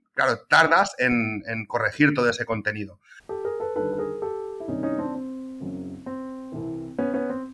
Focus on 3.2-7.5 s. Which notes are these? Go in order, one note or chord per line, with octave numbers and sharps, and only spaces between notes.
G4 A4
G#4 A#4
A4 B4
D#2 D3 G3 A4 B4
A4
G#4 A#4
G4 A4
E4
C2 C3 D#3 G3 C#4 D#4
C#4 D#4
C4 D4
C4
F#1 F#2 C#3 F#3
C4
C2 C3 E3
B3 C#4
B3 C#4
C4